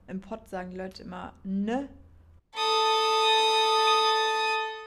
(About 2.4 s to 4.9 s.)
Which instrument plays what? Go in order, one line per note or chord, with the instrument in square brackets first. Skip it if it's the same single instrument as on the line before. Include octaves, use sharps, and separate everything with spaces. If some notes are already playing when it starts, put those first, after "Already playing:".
[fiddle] A4 D#6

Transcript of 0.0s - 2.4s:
Im Pott sagen die Leute immer ne.